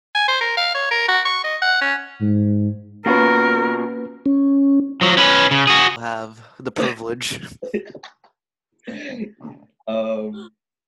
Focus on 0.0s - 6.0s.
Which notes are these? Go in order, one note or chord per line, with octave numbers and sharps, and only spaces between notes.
G#5
C5
A#4
F5
C#5
A#4
F#4
C#6
D#5
F#5
C#4
G#2
B2 A#3 C#4 F4 F#4 A#4 B4
C#4
F3 F#3
C#4 B4
C#3
F#4 G#4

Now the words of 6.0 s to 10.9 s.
have the privilege um,